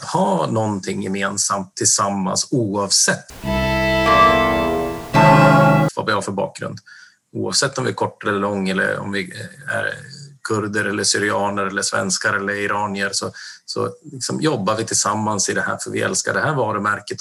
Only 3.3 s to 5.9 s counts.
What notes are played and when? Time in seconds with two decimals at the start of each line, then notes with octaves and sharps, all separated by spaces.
3.43 C2 E4 A4
4.06 E2 A#2 A#3
5.14 F#2 C3 D#3 F3 G#3 C#4 E5 A5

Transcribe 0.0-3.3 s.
ha någonting gemensamt tillsammans oavsett